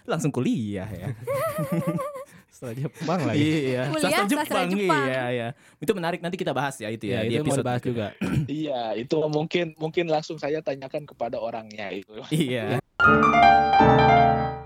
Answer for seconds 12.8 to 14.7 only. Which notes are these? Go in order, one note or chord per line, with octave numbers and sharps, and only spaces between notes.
F6
D#2 D3 A3 D4 D#6
D#6
D6
F5
G5
G5
D2 C3 D#3 A3 D4 A5
A5
G5
F5
G5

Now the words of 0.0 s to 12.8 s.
langsung kuliah ya. setelah Jepang lagi iya, Kuliah sastra sastra Jepang, Jepang. iya ya. Itu menarik nanti kita bahas ya itu ya, ya, di itu mau episode berikutnya. juga iya itu mungkin mungkin langsung saya tanyakan kepada orangnya itu Iya.